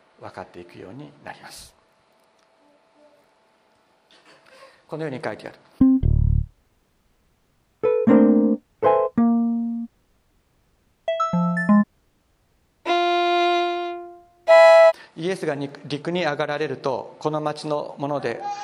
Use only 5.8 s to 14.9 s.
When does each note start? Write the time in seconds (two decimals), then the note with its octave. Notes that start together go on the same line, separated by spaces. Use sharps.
5.81 C4
6.03 D1
7.84 A4 B4
8.07 A3 A#3 C4 D4 A#4 C5
8.83 A4 B4 C5 E5 G#5
9.18 A#3
11.08 E5
11.20 E6
11.33 F3
11.57 A6
11.69 G#3
12.86 F4
14.48 E5 G#5 B5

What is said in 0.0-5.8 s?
分かっていくようになります。このように書いてある。